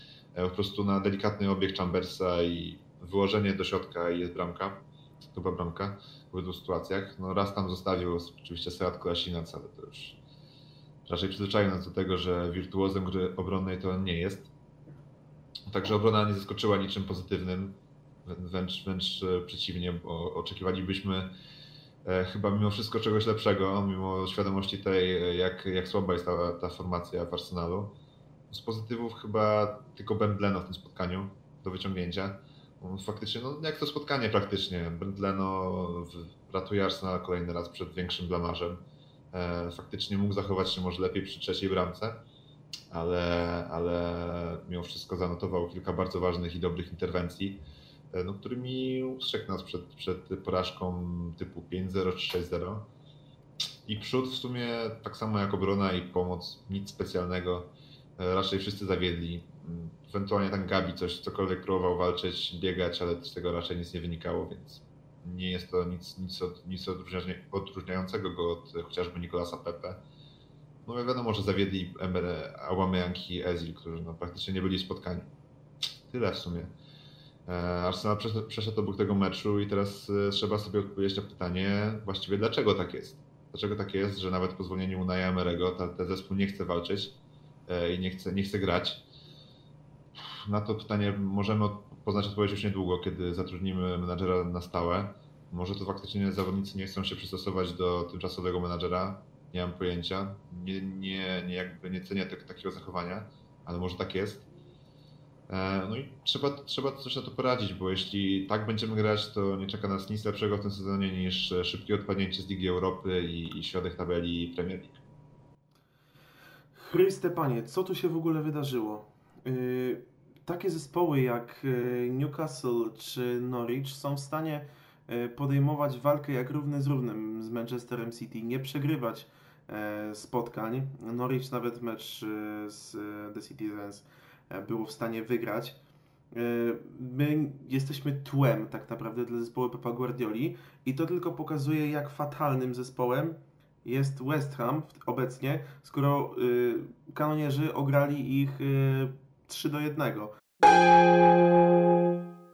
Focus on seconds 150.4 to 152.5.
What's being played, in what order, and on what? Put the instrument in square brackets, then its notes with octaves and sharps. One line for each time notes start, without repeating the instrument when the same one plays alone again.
[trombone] F3 [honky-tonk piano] G#4 G5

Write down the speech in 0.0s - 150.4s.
E, po prostu na delikatny obieg Chambersa i wyłożenie do środka i jest bramka. Była bramka w obydwu sytuacjach. No raz tam zostawił oczywiście Seat Kolasinac, ale to już raczej przyzwyczaił nas do tego, że wirtuozem gry obronnej to nie jest. Także obrona nie zaskoczyła niczym pozytywnym, wręcz, wręcz e, przeciwnie, bo oczekiwalibyśmy chyba mimo wszystko czegoś lepszego, mimo świadomości tej, e, jak, jak słaba jest ta, ta formacja w Arsenalu. Z pozytywów chyba tylko Ben Leno w tym spotkaniu do wyciągnięcia. Faktycznie, no jak to spotkanie praktycznie. Ben Leno ratuje Arsenal kolejny raz przed większym blamarzem. Faktycznie mógł zachować się może lepiej przy trzeciej bramce ale, ale mimo wszystko zanotował kilka bardzo ważnych i dobrych interwencji, e, no, którymi ustrzegł nas przed, przed porażką typu 5-0 czy 6-0. I przód w sumie tak samo jak obrona i pomoc, nic specjalnego. E, raczej wszyscy zawiedli. Mm, ewentualnie tam Gabi coś, cokolwiek próbował walczyć, biegać, ale z tego raczej nic nie wynikało, więc nie jest to nic, nic, od, nic odróżniającego go od chociażby Nikolasa Pepe no wiadomo, że zawiedli Aubameyang i Ezil, którzy no, praktycznie nie byli spotkani. Tyle w sumie. E, Arsenal przeszedł obok tego meczu i teraz e, trzeba sobie odpowiedzieć na pytanie właściwie dlaczego tak jest. Dlaczego tak jest, że nawet po zwolnieniu Unaja Emerego ten zespół nie chce walczyć e, i nie chce, nie chce grać. Na to pytanie możemy poznać odpowiedź już niedługo, kiedy zatrudnimy menadżera na stałe. Może to faktycznie zawodnicy nie chcą się przystosować do tymczasowego menadżera, nie mam pojęcia. Nie, nie, nie, jakby nie cenię tak, takiego zachowania, ale może tak jest. E, no i trzeba, trzeba coś na to poradzić, bo jeśli tak będziemy grać, to nie czeka nas nic lepszego w tym sezonie niż szybkie odpadnięcie z Ligi Europy i, i tabeli Premier League. Chryste Panie, co tu się w ogóle wydarzyło? Yy, takie zespoły jak Newcastle czy Norwich są w stanie podejmować walkę jak równy z równym z Manchesterem City, nie przegrywać E, spotkań. Norwich nawet mecz e, z e, The Citizens było w stanie wygrać. My jesteśmy tłem tak naprawdę dla zespołu Pepa Guardioli i to tylko pokazuje, jak fatalnym zespołem jest West Ham obecnie, skoro kanonierzy ograli ich 3 do 1.